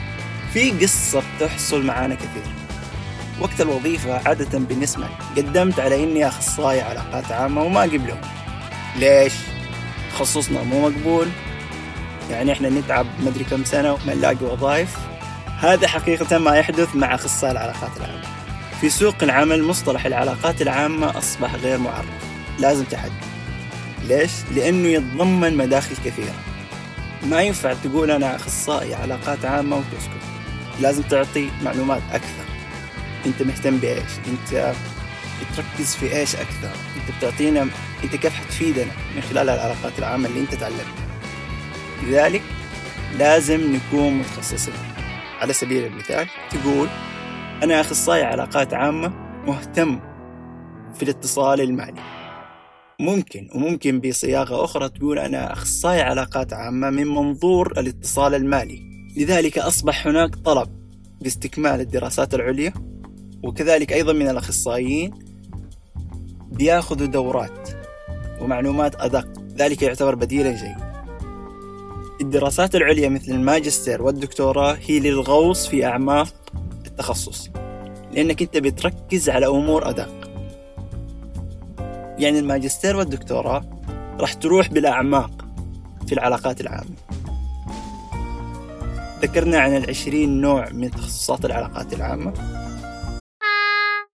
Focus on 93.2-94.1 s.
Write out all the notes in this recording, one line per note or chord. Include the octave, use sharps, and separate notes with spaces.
G#4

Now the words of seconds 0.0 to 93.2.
في قصة بتحصل معانا كثير. وقت الوظيفة عادة بنسمع قدمت على إني أخصائي علاقات عامة وما قبلوا ليش؟ تخصصنا مو مقبول. يعني إحنا نتعب مدري كم سنة وما نلاقي وظائف. هذا حقيقة ما يحدث مع أخصائي العلاقات العامة في سوق العمل مصطلح العلاقات العامة أصبح غير معرف لازم تحدد. ليش؟ لأنه يتضمن مداخل كثيرة. ما ينفع تقول أنا أخصائي علاقات عامة وتسكت. لازم تعطي معلومات أكثر. أنت مهتم بإيش؟ أنت تركز في إيش أكثر؟ أنت بتعطينا أنت كيف حتفيدنا من خلال العلاقات العامة اللي أنت تعلمتها؟ لذلك لازم نكون متخصصين. على سبيل المثال تقول أنا أخصائي علاقات عامة مهتم في الاتصال المالي. ممكن وممكن بصياغة أخرى تقول أنا أخصائي علاقات عامة من منظور الاتصال المالي. لذلك أصبح هناك طلب باستكمال الدراسات العليا وكذلك أيضا من الأخصائيين بياخذوا دورات ومعلومات أدق. ذلك يعتبر بديلا جيد. الدراسات العليا مثل الماجستير والدكتوراه هي للغوص في أعماق التخصص لأنك أنت بتركز على أمور أدق. يعني الماجستير والدكتوراه راح تروح بالأعماق في العلاقات العامة. ذكرنا عن العشرين نوع من تخصصات العلاقات العامة.